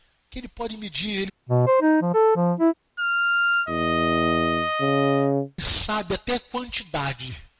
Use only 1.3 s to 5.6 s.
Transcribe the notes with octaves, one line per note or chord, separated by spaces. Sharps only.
B2
C5
D#4
F3
A4
F3
E4
F6
E2 D#5
C#3